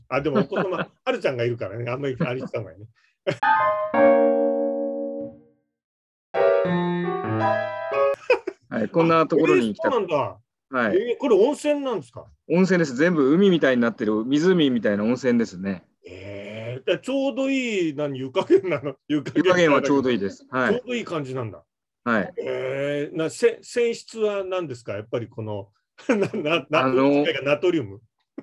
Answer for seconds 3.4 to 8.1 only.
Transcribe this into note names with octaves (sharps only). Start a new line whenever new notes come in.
G#5 A5 D#6 F#6 G6 A6
D#5 C6
A#3 D4 A#4 C#5 F5 G5
G4 A#4 B4 C#5 E5 G5
F3
F#4 G4
A2
D#5 E5 G5 B5 G6 G#6
G#4 C#5 C#6 D#7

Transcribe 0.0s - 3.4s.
あ、でも、このまま、 はるちゃんがいるからね、あんまり歩いてた方がいいね。